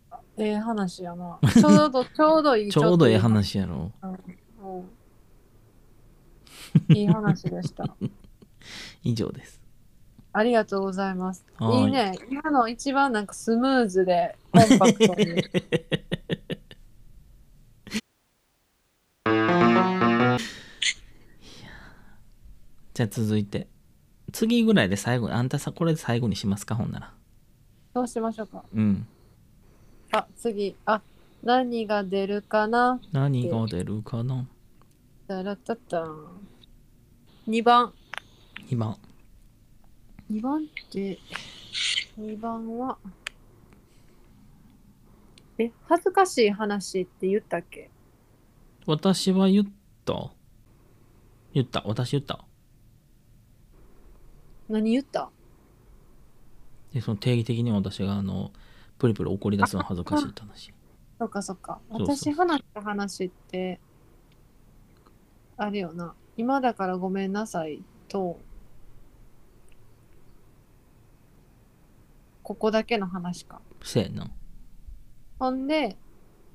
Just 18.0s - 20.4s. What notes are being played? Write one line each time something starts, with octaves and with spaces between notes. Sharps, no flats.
A2
F3
A#2
F#3
A#2
B2